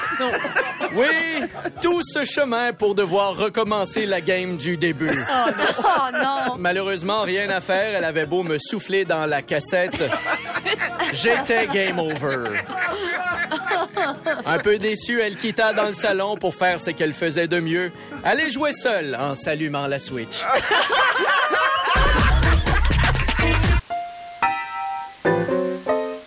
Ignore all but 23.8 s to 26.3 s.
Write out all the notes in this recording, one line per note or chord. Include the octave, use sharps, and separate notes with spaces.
F5
G5 A#5 E6 A6 B6 D#7
A1 F3 G4 B4 A6
F#3 C4
C4 A4 D#5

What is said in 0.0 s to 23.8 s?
Non. Oui, tout ce chemin pour devoir recommencer la game du début. Oh non! Malheureusement, rien à faire. Elle avait beau me souffler dans la cassette. J'étais game over. Un peu déçue, elle quitta dans le salon pour faire ce qu'elle faisait de mieux. Aller jouer seule en s'allumant la Switch.